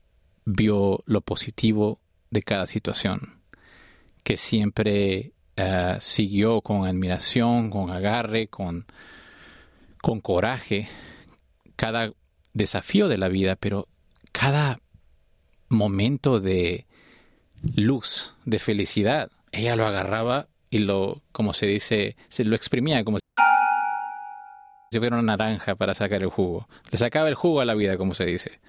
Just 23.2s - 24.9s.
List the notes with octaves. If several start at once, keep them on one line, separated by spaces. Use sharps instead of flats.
G5 G#5 A#5 F6 F#6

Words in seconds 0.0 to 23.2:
vio lo positivo de cada situación, que siempre eh, siguió con admiración, con agarre, con, con coraje cada desafío de la vida, pero cada momento de luz, de felicidad, ella lo agarraba y lo, como se dice, se lo exprimía como